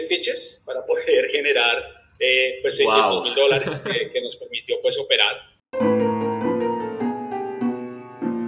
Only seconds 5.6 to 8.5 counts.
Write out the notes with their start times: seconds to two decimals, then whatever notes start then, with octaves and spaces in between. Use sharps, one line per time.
5.73 C5
5.80 A2 E3 B4
6.00 A#4
6.21 A#4
6.41 A#2 F3 B4
6.60 A#4
6.80 A4
7.00 B2 G#4
7.31 G4
7.61 B2 F#4
8.22 A#2 F3